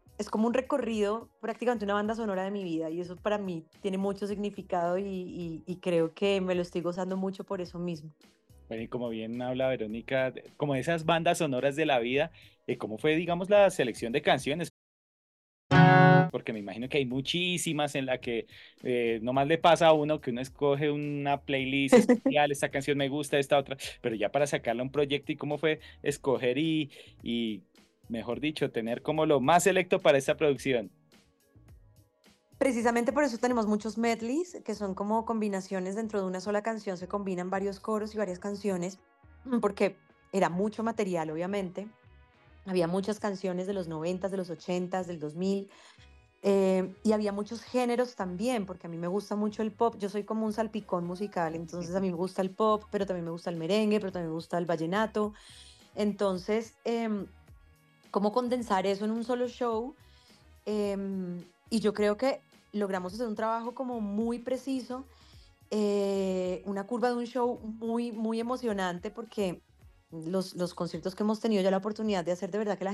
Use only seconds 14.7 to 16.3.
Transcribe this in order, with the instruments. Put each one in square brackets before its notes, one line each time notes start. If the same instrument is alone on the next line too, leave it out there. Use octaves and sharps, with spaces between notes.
[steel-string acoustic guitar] C#3 E3 [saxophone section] F#3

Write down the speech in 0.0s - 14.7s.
es como un recorrido, prácticamente una banda sonora de mi vida y eso para mí tiene mucho significado y, creo que me lo estoy gozando mucho por eso mismo. Bueno, y como bien habla Verónica, como esas bandas sonoras de la vida, ¿cómo fue, digamos, la selección de canciones?